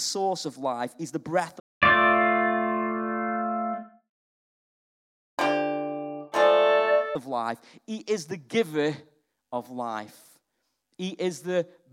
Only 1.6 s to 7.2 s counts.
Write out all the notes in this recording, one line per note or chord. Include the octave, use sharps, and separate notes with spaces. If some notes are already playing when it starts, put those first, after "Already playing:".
A3 F4 D5
D3 F3 G4
F3 G#3 A3 A4 D5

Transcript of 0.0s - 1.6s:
source of life, is the breath